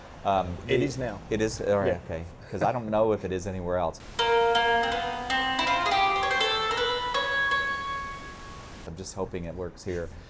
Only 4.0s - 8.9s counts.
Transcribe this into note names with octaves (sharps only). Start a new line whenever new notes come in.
A#3
A#3
C4
B3
C4
E4
F4
G#4
G4
C5
C#5
C5
A4
A#4
B4
C#5
C#5